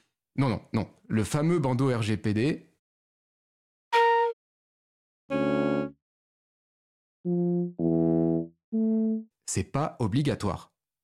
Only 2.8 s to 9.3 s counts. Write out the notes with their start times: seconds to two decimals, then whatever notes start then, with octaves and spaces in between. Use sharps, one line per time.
3.93 A#4 A#5
5.31 D2 C#4
7.25 F3
7.79 E2
8.73 A3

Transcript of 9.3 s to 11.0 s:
c'est pas obligatoire.